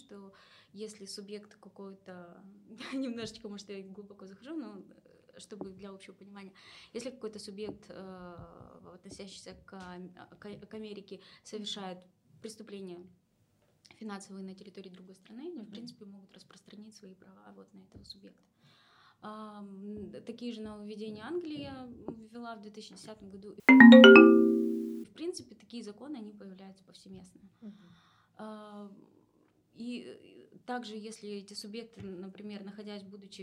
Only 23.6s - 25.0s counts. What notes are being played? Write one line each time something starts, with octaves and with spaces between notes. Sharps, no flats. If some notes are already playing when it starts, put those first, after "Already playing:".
C4
A#3
C5
G4
E4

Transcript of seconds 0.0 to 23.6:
что если субъект какой-то, немножечко, может, я глубоко захожу, но чтобы для общего понимания, если какой-то субъект, э, относящийся к, к Америке, совершает преступление финансовые на территории другой страны, они, в принципе, могут распространить свои права вот на этого субъекта. Такие же нововведения Англия ввела в 2010 году. И,